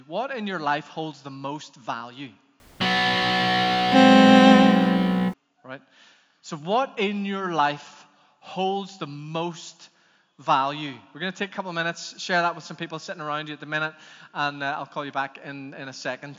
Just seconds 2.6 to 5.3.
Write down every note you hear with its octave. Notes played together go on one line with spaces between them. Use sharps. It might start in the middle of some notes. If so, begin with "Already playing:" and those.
F#3 B3
G#3 C4